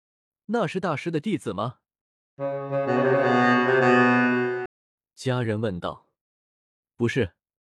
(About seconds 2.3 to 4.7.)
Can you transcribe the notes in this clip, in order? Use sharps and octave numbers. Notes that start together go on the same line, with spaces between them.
C#3
C#3
B2
C#3
C3
C#3
B2
C3
B2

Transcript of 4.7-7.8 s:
家人问道。不是，